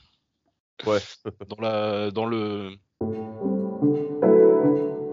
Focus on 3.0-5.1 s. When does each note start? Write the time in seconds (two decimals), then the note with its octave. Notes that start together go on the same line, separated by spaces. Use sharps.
3.01 A2
3.41 G3 C4
3.82 D3
4.22 F#3 A3 E4 B4
4.63 D3